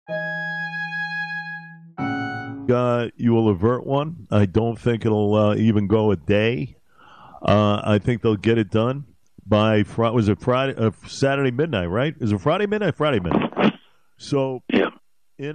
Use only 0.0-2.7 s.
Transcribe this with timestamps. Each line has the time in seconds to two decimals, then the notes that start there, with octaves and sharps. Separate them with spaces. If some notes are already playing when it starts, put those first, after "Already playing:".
0.08 E3 D#5 G#5
1.98 A1 A#2 C#3 F#5 G5 E6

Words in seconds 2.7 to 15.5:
uh, you will avert one. I don't think it'll uh, even go a day. Uh, I think they'll get it done by Friday. Was it Friday? Uh, Saturday midnight? Right? Is it Friday midnight? Friday midnight. So, yeah. in